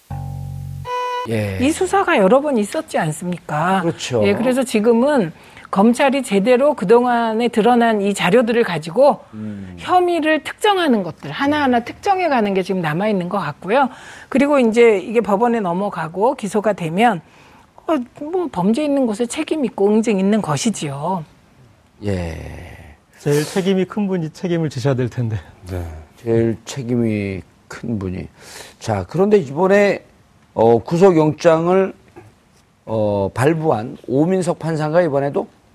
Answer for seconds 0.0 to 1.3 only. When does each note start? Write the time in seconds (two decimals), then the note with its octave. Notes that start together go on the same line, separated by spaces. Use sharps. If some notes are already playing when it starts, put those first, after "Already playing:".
0.11 F#1
0.86 B4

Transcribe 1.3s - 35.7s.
예. 이 수사가 여러 번 있었지 않습니까? 그렇죠. 예, 그래서 지금은 검찰이 제대로 그동안에 드러난 이 자료들을 가지고 음. 혐의를 특정하는 것들 하나하나 특정해 가는 게 지금 남아 있는 것 같고요. 그리고 이제 이게 법원에 넘어가고 기소가 되면 어, 뭐 범죄 있는 곳에 책임 있고 응징 있는 것이지요. 예. 제일 책임이 큰 분이 책임을 지셔야 될 텐데. 제일 책임이 큰 분이. 자, 그런데 이번에 어, 구속영장을 어, 발부한 오민석 판사가 이번에도